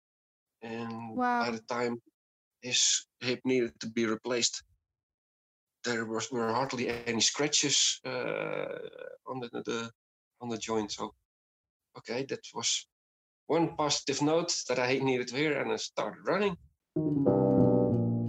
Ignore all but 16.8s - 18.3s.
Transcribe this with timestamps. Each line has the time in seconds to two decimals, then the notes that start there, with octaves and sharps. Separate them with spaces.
16.96 D#3
17.06 D3
17.16 C#3
17.26 C2 G2 C3
17.49 C3
17.57 B1 B2
17.89 A#1 A#2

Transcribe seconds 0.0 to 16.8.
and by the time his hip needed to be replaced, there was were hardly any scratches uh, on the, the on the joint. So, okay, that was one positive note that I needed to hear, and I started running.